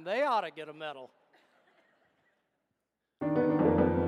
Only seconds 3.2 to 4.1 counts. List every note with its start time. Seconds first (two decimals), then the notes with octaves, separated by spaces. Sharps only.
3.21 D#3 D4
3.36 D#3 B3
3.50 D4
3.59 F2
3.65 A#3
3.78 F2 B3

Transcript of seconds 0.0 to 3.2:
They ought to get a medal.